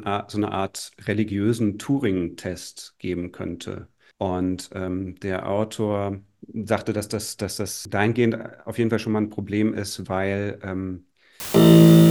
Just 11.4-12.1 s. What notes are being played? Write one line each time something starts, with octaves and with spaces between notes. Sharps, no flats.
A1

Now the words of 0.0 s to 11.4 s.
Art, so eine Art religiösen Turing-Test geben könnte. Und ähm, der Autor sagte, dass das, dass das dahingehend auf jeden Fall schon mal ein Problem ist, weil ähm,